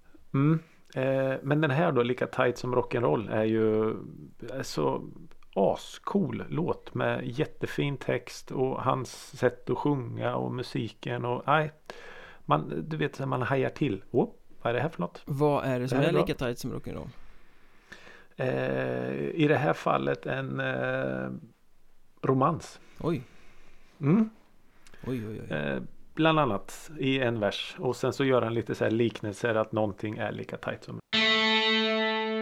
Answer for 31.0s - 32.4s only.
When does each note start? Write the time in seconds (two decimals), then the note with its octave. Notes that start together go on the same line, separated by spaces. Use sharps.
31.14 A3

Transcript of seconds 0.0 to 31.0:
Mm. Eh, men den här då, lika tight som rock'n'roll är ju så ascool låt med jättefin text och hans sätt att sjunga och musiken och nej. Man, du vet, man hajar till. Oh, vad är det här för något? Vad är det som Det är är lika tight som rock'n'roll? Eh, I det här fallet en eh, romans. Oj, Mm. oj, oj, oj. Eh, bland annat i en vers. Och sen så gör han lite så här liknelser att någonting är lika tight som